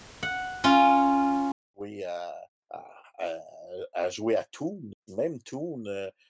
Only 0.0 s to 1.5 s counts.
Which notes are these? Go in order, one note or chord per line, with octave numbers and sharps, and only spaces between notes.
F#5
C#4 F4